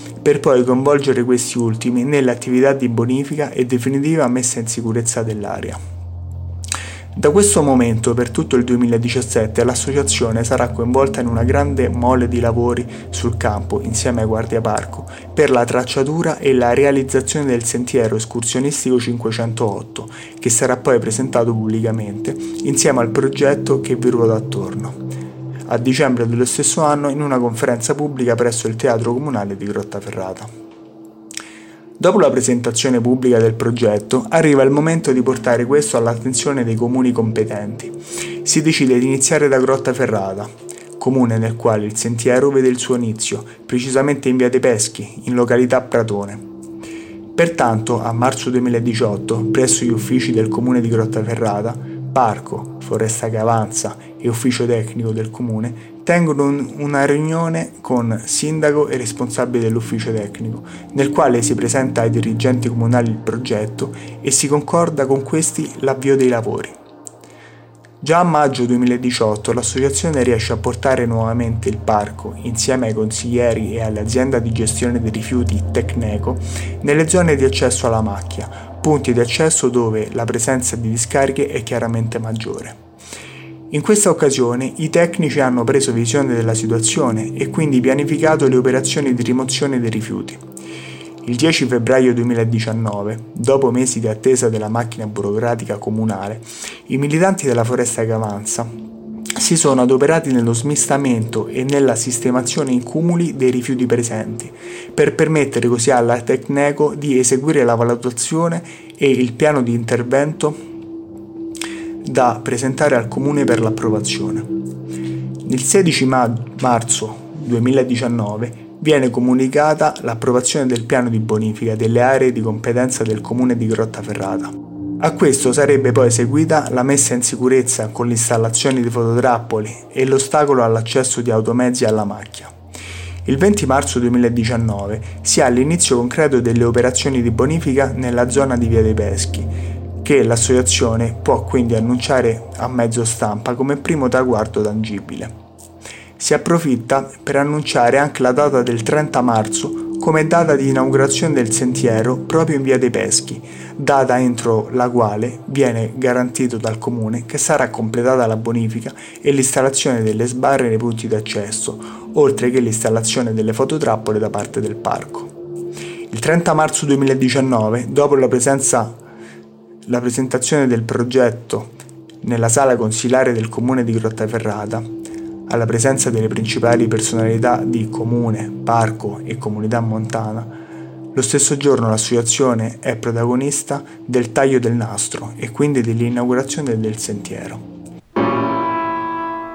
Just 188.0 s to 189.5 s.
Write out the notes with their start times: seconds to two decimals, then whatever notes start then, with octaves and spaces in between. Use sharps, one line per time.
188.16 A#2 G3 C#4 E4